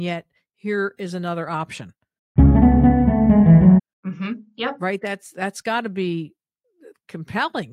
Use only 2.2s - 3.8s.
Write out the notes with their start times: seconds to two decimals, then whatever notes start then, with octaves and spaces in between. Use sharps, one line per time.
2.38 C#2 C#3 C#4
2.55 A3
2.62 B3
2.84 B3
3.08 A3
3.29 G#3
3.46 E3
3.61 F#3